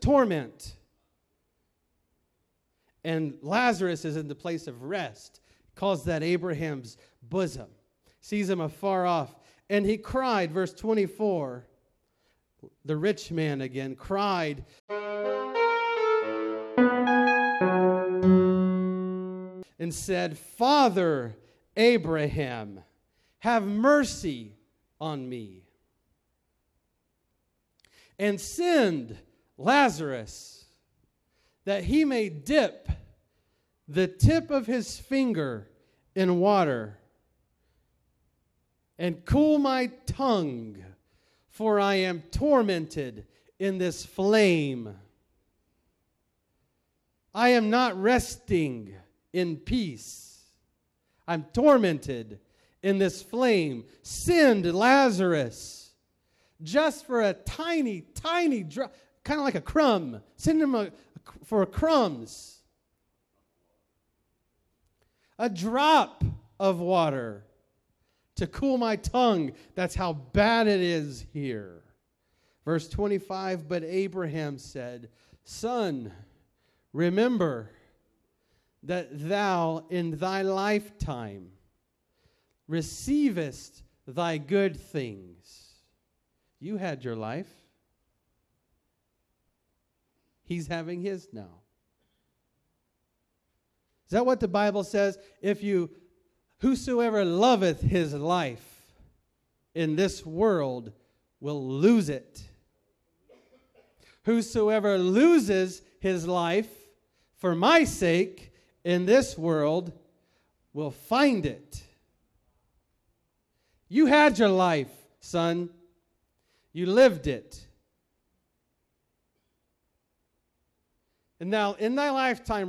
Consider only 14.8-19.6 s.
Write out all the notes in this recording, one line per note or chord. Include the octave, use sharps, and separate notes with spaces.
G#3
C4
A#4
A4
A2
B3
G#5
G#5
F#3
F#3